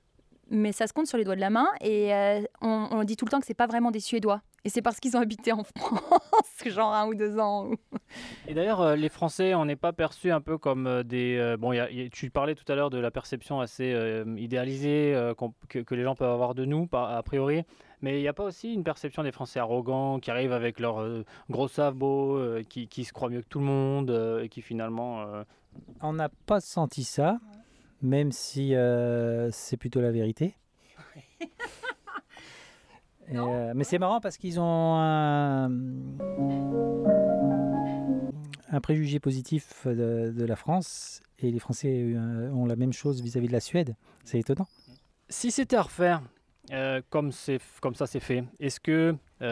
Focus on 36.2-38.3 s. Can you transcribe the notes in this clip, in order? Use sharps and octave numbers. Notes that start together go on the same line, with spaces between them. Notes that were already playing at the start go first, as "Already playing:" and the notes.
Already playing: G3 C#5
C#3
A#3
G3 D#5
F5
C#3
G5
D#4 G#5
C4